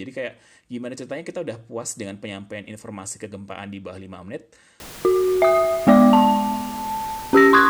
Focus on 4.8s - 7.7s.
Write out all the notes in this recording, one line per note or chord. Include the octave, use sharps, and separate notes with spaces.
F#4
E5 D#6
G#3 B3 D5 D6
A5
C#4 G4 E6 A#6
C6 C#6 D#6 F#6 G#6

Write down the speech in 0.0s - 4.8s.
Jadi kayak gimana ceritanya kita udah puas dengan penyampaian informasi kegempaan di bawah 5 menit,